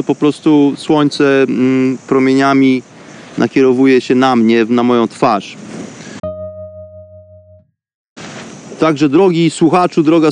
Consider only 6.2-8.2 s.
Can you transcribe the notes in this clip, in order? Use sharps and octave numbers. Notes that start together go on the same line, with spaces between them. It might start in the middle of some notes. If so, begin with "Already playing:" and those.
F#2 D#5